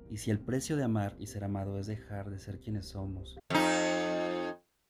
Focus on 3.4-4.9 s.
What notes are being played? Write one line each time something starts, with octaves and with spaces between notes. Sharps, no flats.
F2 D#4